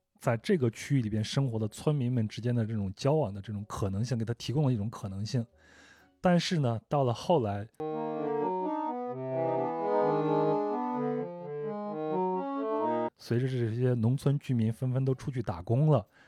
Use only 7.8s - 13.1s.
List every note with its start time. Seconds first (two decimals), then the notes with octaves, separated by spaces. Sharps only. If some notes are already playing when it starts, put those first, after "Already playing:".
Already playing: D#3
7.92 A#3
8.16 D3 D4
8.40 F#3 D4
8.62 D4 D#4
8.86 B3
9.09 C3
9.31 E3
9.45 D#4
9.55 B3 D4
9.78 G#3
9.91 D#4
10.01 D#3 D4
10.24 G#3
10.47 D4
10.70 B3
10.94 D3
11.17 F3
11.40 D3
11.63 G#3
11.85 D#3
12.10 F#3
12.32 C#4
12.55 A3
12.70 D4
12.78 A#2 D#4